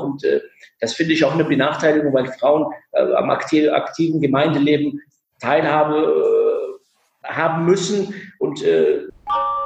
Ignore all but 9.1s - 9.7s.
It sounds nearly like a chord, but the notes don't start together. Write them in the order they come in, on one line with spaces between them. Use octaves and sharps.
G#5 D6 A#5 C#5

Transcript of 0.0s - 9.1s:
Und das finde ich auch eine Benachteiligung, weil Frauen am aktiven Gemeindeleben Teilhabe haben müssen. Und äh,